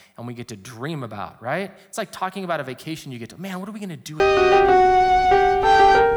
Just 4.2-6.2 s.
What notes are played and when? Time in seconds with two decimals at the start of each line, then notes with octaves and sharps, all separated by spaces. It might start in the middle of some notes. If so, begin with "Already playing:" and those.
Already playing: G4 D#5
4.37 F#4
4.52 G4
4.67 F#4 F#5
5.31 G4
5.63 A4 G5
5.79 G4
5.95 A#4